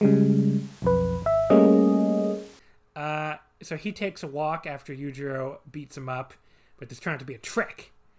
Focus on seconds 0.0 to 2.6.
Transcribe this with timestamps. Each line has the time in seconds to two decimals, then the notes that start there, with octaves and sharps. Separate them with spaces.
0.01 C#3 G3 G#3
0.82 B1 F2 B4
1.22 G#1 E5
1.50 G3 A3 A#3 C#4 G#4 D#5